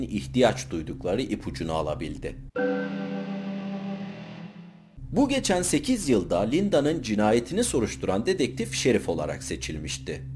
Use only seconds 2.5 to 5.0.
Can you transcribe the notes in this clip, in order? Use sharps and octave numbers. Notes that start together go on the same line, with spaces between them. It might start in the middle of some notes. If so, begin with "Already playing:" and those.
E3 G3 G#3 C#4 B4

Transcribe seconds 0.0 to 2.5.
ihtiyaç duydukları ipucunu alabildi.